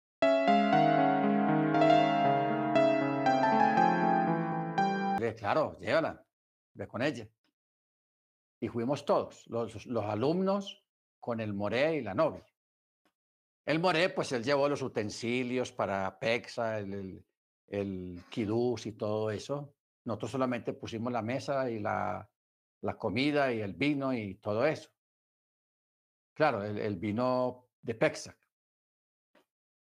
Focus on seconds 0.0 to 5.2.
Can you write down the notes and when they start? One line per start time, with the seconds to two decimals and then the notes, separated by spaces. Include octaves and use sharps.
0.22 C#4 E5
0.48 G#3 F5
0.73 D#3 F#5
0.98 C#4
1.23 G#3
1.48 D#3
1.74 D#3 F5
1.81 E5
1.90 F5
1.99 C#4
2.25 C#3
2.50 A3
2.75 C#3 E5
3.01 C#3
3.26 C4 G5
3.43 A5
3.52 A3
3.60 G#5
3.77 F3 G5
4.02 A3
4.27 E3
4.52 E3
4.78 G3 G5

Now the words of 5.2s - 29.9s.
Le dije, claro, llévala, ve con ella. Y fuimos todos, los, los alumnos con el Moré y la novia. El Moré, pues él llevó los utensilios para Pexa, el, el, el y todo eso. Nosotros solamente pusimos la mesa y la, la comida y el vino y todo eso. Claro, el, el vino de Pexac.